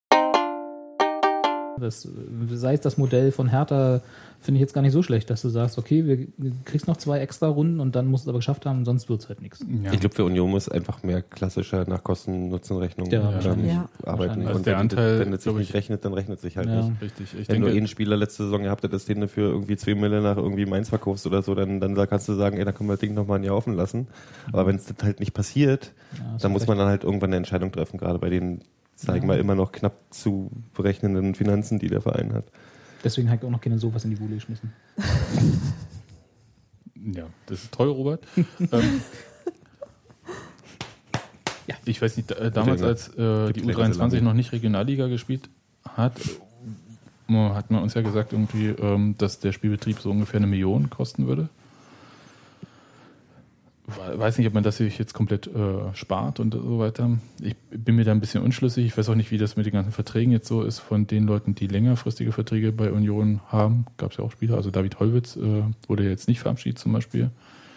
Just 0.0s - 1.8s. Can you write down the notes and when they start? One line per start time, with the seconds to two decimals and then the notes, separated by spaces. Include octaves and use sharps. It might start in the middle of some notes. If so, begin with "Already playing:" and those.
0.12 C4 D#4
0.34 D4 F4
1.00 D#4 G4
1.23 D#4 G4
1.44 D4 F4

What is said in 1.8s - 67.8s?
Das, sei es das Modell von Hertha, finde ich jetzt gar nicht so schlecht, dass du sagst, okay, wir kriegst noch zwei extra Runden und dann musst du es aber geschafft haben, sonst wird's halt nichts. Ja. Ich glaube, für Union muss einfach mehr klassischer nach Kosten-Nutzen-Rechnung Ja, ähm. Ja. arbeiten. Also Und der wenn, Anteil, wenn es sich nicht ich- rechnet, dann rechnet es sich halt Ja. nicht. Richtig. Ich Wenn denke, du eh einen Spieler letzte Saison gehabt hättest, den du für irgendwie zwei Mille nach irgendwie Mainz verkaufst oder so, dann, dann kannst du sagen, ey, da können wir das Ding noch mal ein Jahr offen lassen. Aber wenn es das halt nicht passiert, dann muss man dann halt irgendwann eine Entscheidung treffen, gerade bei den, sag ich mal, immer noch knapp zu berechnenden Finanzen, die der Verein hat. Deswegen habe ich auch noch keine Sofas in die Bude geschmissen. Ja, das ist toll, Robert. ähm, Ja. Ich weiß nicht, äh, damals, als äh, die Gute Länge, U23 Länge. noch nicht Regionalliga gespielt hat, äh, hat man uns ja gesagt, irgendwie, ähm, dass der Spielbetrieb so ungefähr eine Million kosten würde. We- Weiß nicht, ob man das sich jetzt komplett äh, spart und so weiter. Ich bin mir da ein bisschen unschlüssig. Ich weiß auch nicht, wie das mit den ganzen Verträgen jetzt so ist von den Leuten, die längerfristige Verträge bei Union haben. Gab es ja auch Spieler. Also David Hollwitz äh, wurde ja jetzt nicht verabschiedet zum Beispiel.